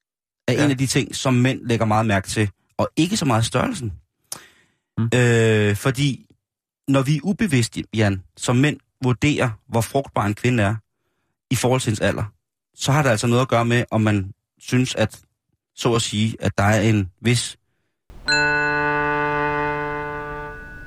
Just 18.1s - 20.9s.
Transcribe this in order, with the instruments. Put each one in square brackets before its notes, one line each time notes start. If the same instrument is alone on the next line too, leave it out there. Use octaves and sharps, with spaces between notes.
[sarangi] D3 [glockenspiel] F#6 G#6 E7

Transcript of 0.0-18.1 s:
er ja. Ja. en af de ting, som mænd lægger meget mærke til, og ikke så meget størrelsen. Mm. Øh, fordi når vi er ubevidste, Jan, som mænd vurderer, hvor frugtbar en kvinde er i forhold til hendes alder, så har det altså noget at gøre med, om man synes, at så at sige, at der er en vis